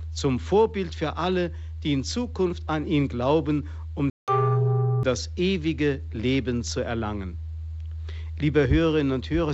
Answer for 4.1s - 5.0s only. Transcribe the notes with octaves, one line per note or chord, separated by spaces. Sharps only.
B2 G4 G#4 G5 D6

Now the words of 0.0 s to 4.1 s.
zum Vorbild für alle, die in Zukunft an ihn glauben, um